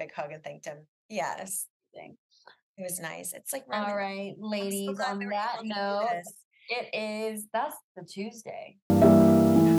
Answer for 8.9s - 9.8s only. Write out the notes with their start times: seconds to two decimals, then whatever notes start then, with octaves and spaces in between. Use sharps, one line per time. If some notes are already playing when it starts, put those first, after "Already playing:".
Already playing: G2 E3 G3 A#3
9.02 G2 E3 G3 A#3 E5
9.56 E3 A3